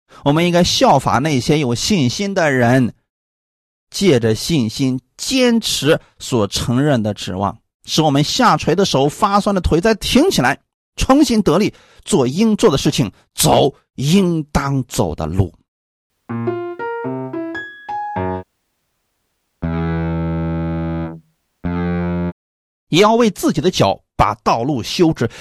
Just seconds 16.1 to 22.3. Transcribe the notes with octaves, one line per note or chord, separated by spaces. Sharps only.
A#2
F4
A#4
C3
E4
G#6
G#5
F#2
E2
F2